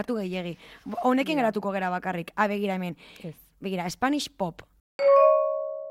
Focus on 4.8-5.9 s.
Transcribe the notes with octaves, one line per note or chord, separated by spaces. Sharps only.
C#5
C#6
D#5